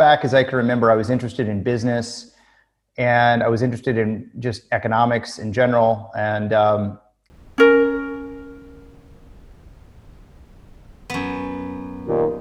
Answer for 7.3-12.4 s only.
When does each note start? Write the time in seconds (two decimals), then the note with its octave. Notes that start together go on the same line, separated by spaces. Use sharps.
7.58 C#4 A#4
11.10 F#2 B3
12.06 D#2 A#2